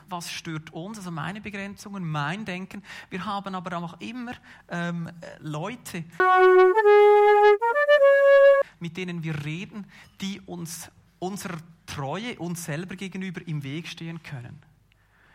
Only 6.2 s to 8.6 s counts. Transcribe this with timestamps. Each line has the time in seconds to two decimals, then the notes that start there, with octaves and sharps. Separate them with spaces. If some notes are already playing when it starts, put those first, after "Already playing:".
Already playing: F#4
6.74 A4
6.82 G#4
7.60 A#4
7.73 D5
7.87 D5
7.99 C#5